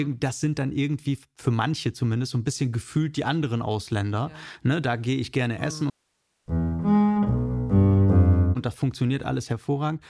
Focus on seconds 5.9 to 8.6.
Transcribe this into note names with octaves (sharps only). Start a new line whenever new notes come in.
E2
G#3
B1
G2
F2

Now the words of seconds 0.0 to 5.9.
irgendwie, das sind dann irgendwie für manche zumindest so ein bisschen gefühlt die anderen Ausländer. Ja. Ne, da gehe ich gerne essen mhm.